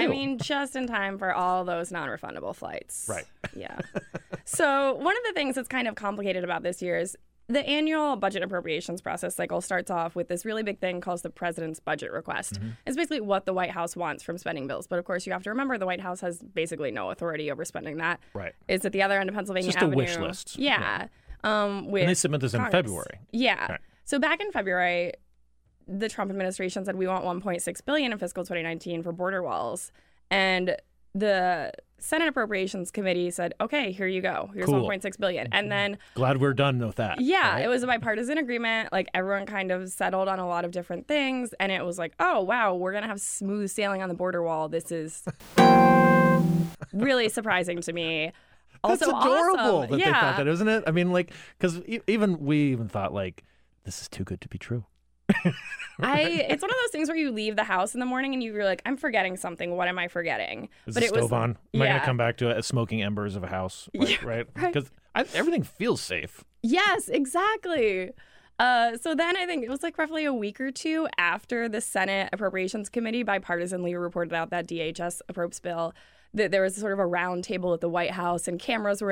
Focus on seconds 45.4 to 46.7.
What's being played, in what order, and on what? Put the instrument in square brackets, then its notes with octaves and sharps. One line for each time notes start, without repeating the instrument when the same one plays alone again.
[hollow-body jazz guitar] E2 E3 F#3 [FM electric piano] A#3 [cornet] C5 [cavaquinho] G5